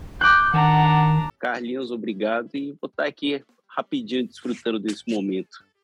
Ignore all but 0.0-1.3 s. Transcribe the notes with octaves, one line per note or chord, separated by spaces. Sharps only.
D6 F#6 G6
D#3 D4 F#5 A#5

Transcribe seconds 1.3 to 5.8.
Carlinhos, obrigado. E vou estar aqui rapidinho desfrutando desse momento.